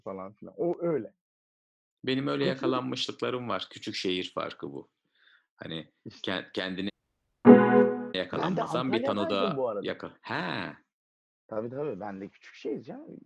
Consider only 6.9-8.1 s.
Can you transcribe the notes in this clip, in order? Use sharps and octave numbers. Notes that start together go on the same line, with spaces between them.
B2 G#3 B3